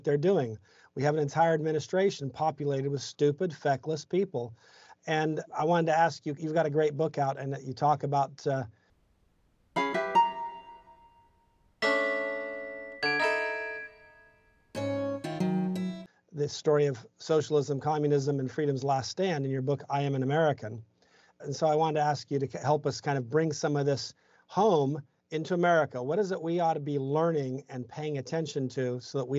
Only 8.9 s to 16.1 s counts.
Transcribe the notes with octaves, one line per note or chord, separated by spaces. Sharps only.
C#4 G#4 F5 B5
G4 B4 E5
A#5
A3 C#4 D4 B6
D3 G#6 D7
D#4 E4 A4
G#2 C#4 C#5
D#3 E4 F4
D#3 F#3
E4